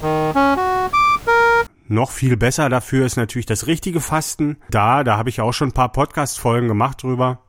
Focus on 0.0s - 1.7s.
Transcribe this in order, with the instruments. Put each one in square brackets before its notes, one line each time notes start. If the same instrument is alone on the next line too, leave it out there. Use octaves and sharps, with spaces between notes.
[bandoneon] D#3
C#4
F#4
D6
A#4